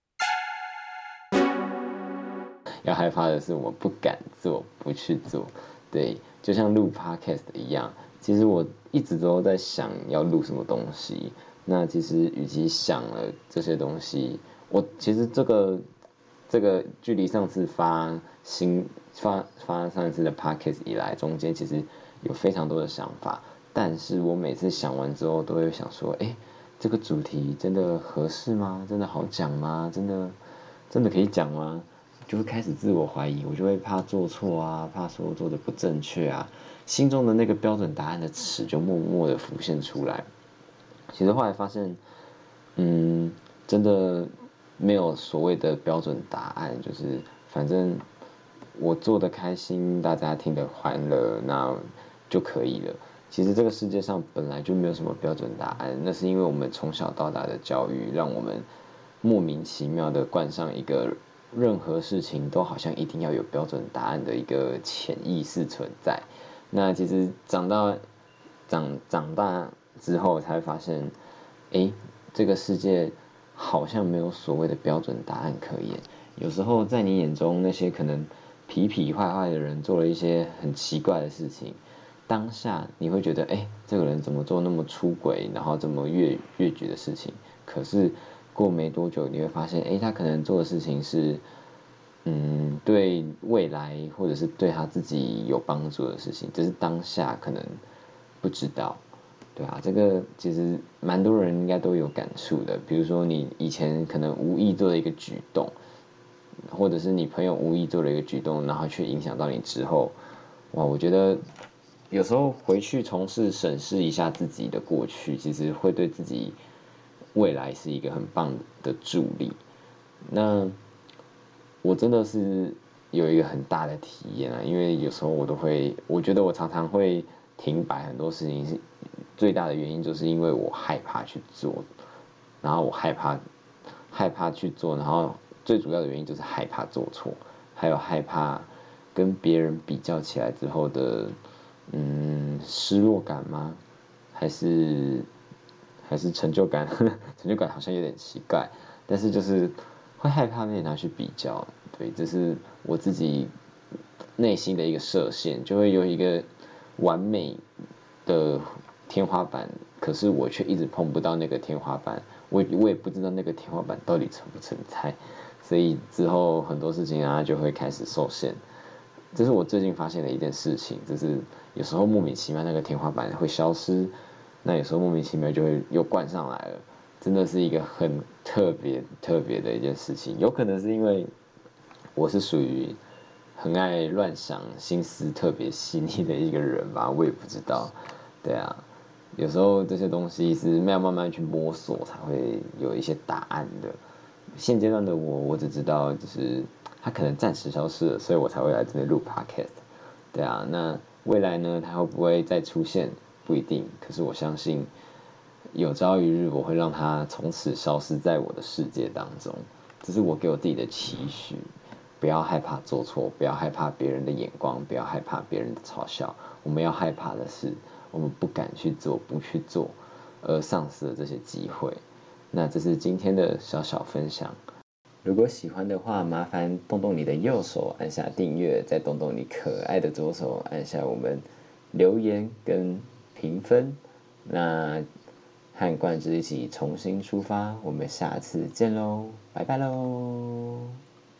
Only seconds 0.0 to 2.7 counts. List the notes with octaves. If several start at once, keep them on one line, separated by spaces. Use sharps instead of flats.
F#5 G#5 A5 F6 C7
G3 B3 C#4 F#4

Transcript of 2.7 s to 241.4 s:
要害怕的是我不敢做，不去做。对。就像录 podcast 一样，其实我一直都在想要录什么东西。那其实与其想了这些东西，我其实这个 这个距离上次发新发发上一次的 podcast 以来，中间其实 有非常多的想法。但是我每次想完之后，都会想说：，哎，这个主题真的合适吗？真的好讲吗？真的真的可以讲吗？就会开始自我怀疑，我就会怕做错啊，怕说做的不正确啊，心中的那个标准答案的尺就默默的浮现出来。其实后来发现，嗯，真的没有所谓的标准答案，就是反正我做的开心，大家听得欢乐，那就可以了。其实这个世界上本来就没有什么标准答案，那是因为我们从小到大的教育，让我们莫名其妙的冠上一个。任何事情都好像一定要有标准答案的一个潜意识存在。那其实长到长长大之后，才会发现，哎，这个世界好像没有所谓的标准答案可言。有时候在你眼中，那些可能痞痞坏坏的人做了一些很奇怪的事情，当下你会觉得，哎，这个人怎么做那么出轨，然后这么越越矩的事情？可是。过没多久，你会发现，哎，他可能做的事情是，嗯，对未来或者是对他自己有帮助的事情，只是当下可能不知道，对啊，这个其实蛮多人应该都有感触的。比如说，你以前可能无意做的一个举动，或者是你朋友无意做了一个举动，然后却影响到你之后，哇，我觉得有时候回去从事审视一下自己的过去，其实会对自己。未来是一个很棒的助力。那我真的是有一个很大的体验啊，因为有时候我都会，我觉得我常常会停摆很多事情，是最大的原因，就是因为我害怕去做，然后我害怕害怕去做，然后最主要的原因就是害怕做错，还有害怕跟别人比较起来之后的嗯失落感吗？还是？还是成就感，成就感好像有点奇怪，但是就是会害怕被拿去比较，对，这是我自己内心的一个设限，就会有一个完美的天花板，可是我却一直碰不到那个天花板，我我也不知道那个天花板到底存不存在，所以之后很多事情啊就会开始受限，这是我最近发现的一件事情，就是有时候莫名其妙那个天花板会消失。那有时候莫名其妙就会又灌上来了，真的是一个很特别特别的一件事情。有可能是因为我是属于很爱乱想、心思特别细腻的一个人吧，我也不知道。对啊，有时候这些东西是要慢慢去摸索才会有一些答案的。现阶段的我，我只知道就是 它可能暂时消失了，所以我才会来这里录 podcast。对啊，那未来呢，它会不会再出现？不一定，可是我相信，有朝一日我会让它从此消失在我的世界当中。这是我给我自己的期许。不要害怕做错，不要害怕别人的眼光，不要害怕别人的嘲笑。我们要害怕的是，我们不敢去做，不去做，而丧失了这些机会。那这是今天的小小分享。如果喜欢的话，麻烦动动你的右手按下订阅，再动动你可爱的左手按下我们留言跟。评分，那和冠之一起重新出发，我们下次见喽，拜拜喽。